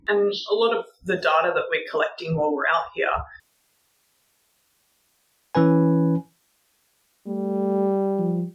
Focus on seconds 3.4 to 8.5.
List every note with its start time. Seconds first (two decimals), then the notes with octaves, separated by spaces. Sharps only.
5.55 E3 C#4 B4 G#5
7.27 G3 A3
8.19 F3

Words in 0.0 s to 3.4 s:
And a lot of the data that we're collecting while we're out here